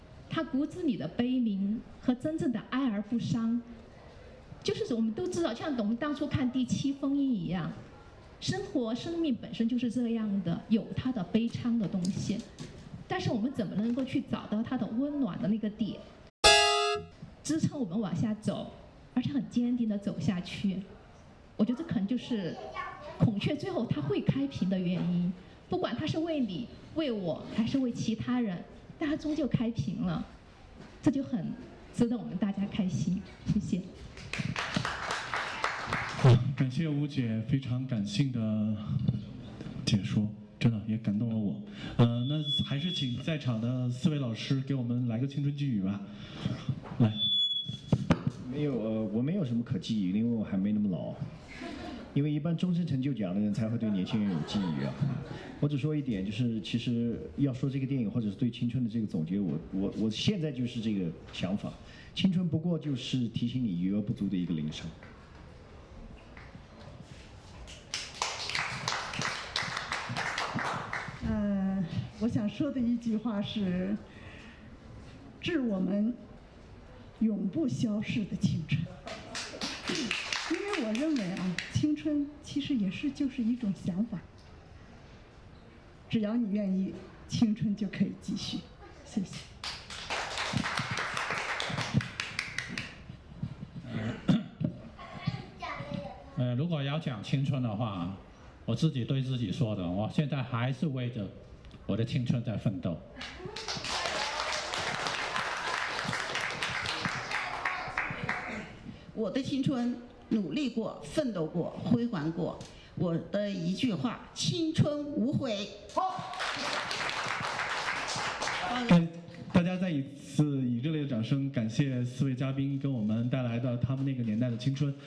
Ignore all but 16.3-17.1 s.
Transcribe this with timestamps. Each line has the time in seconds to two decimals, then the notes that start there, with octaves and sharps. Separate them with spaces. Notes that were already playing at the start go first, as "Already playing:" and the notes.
16.44 G#4 E5 F5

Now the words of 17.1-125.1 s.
支撑我们往下走？而且很坚定的走下去，我觉得这可能就是孔雀最后它会开屏的原因。不管它是为你、为我，还是为其他人，但它终究开屏了，这就很值得我们大家开心。谢谢。好，感谢吴姐非常感性的解说，真的也感动了我。呃，那还是请在场的四位老师给我们来个青春寄语吧，来。没有，呃，我没有什么可寄语，因为我还没那么老。因为一般终身成就奖的人才会对年轻人有寄语啊。我只说一点，就是其实要说这个电影或者是对青春的这个总结，我我我现在就是这个想法，青春不过就是提醒你余额不足的一个铃声。我想说的一句话是：致我们永不消逝的青春。因为我认为啊，青春其实也是就是一种想法，只要你愿意，青春就可以继续。谢谢。呃，如果要讲青春的话，我自己对自己说的，我现在还是为着我的青春在奋斗。我的青春努力过、奋斗过、辉煌过。我的一句话：青春无悔。感大家再一次以热烈的掌声感谢四位嘉宾给我们带来的他们那个年代的青春。